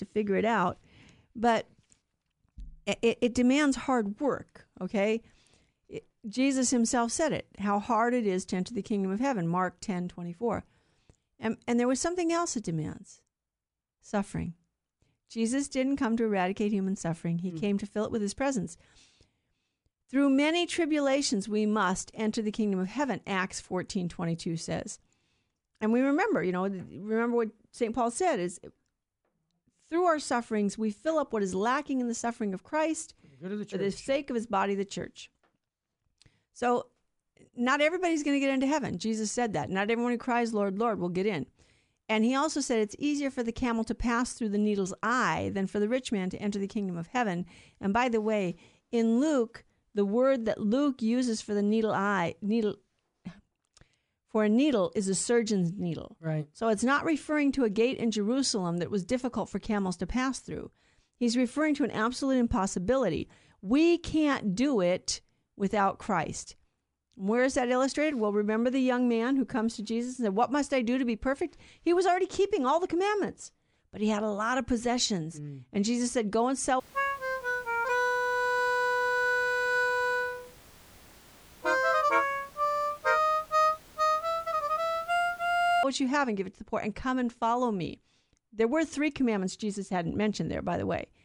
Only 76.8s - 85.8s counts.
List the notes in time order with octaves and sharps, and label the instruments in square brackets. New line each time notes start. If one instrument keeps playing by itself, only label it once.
[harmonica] C#5
C5
B4
A#4
C5
B4
D#4 F4 C5
E5
D#5
D5
E4 A#4 C#5
D5
A#4 C5 D#5
D#5
D#5
E5
E5
D#5
D5
D#5
E5
F5
F5